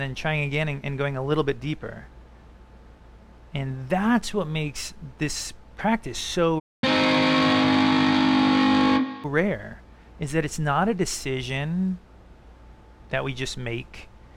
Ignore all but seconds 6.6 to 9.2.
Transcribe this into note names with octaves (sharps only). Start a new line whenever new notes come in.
C4 D#4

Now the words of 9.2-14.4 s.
rare is that it's not a decision that we just make.